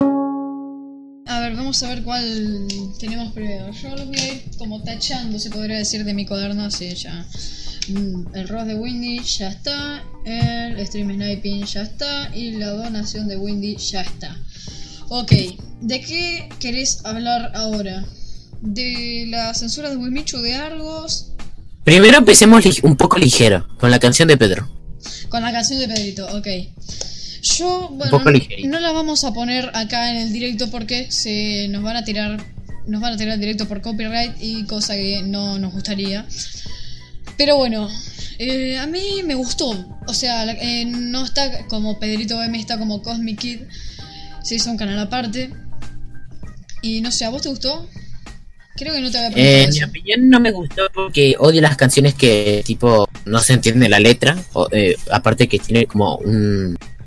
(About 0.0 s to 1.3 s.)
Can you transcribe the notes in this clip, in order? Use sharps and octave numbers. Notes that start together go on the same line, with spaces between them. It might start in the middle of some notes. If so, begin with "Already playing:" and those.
C#4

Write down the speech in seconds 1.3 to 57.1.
A ver, vamos a ver cuál tenemos primero. Yo lo voy a ir como tachando, se podría decir, de mi cuaderno. Así ya. Mm, El roast de Windy ya está. El stream sniping ya está. Y la donación de Windy ya está. Ok, ¿de qué querés hablar ahora? ¿De la censura de Wimichu de Argos? Primero empecemos un poco ligero, con la canción de Pedro. Con la canción de Pedrito, ok. Yo, bueno, no la vamos a poner acá en el directo porque se nos van a tirar, nos van a tirar el directo por copyright y cosa que no nos gustaría. Pero bueno, eh, a mí me gustó. O sea, eh, no está como Pedrito M, está como Cosmic Kid. Se hizo un canal aparte. Y no sé, ¿a vos te gustó? Creo que no te había preguntado Eh, en mi opinión no me gustó porque odio las canciones que tipo no se entiende la letra, o, eh, aparte que tiene como un,